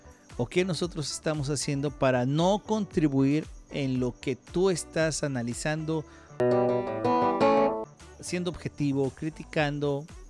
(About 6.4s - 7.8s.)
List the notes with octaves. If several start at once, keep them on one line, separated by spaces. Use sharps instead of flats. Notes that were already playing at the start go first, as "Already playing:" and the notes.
Already playing: B2
G3
G3
A2
E3 B3
G3
E2 A3 C#4
E2